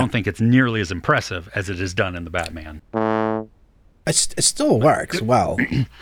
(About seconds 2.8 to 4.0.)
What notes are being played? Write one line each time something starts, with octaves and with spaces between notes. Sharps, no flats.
A2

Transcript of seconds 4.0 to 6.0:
It, st- it still works well. yeah.